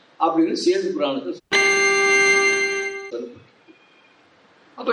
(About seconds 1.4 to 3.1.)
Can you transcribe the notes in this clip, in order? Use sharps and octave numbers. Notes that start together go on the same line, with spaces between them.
G4 C7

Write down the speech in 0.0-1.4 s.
அப்படின்னு சேது புராணத்தில்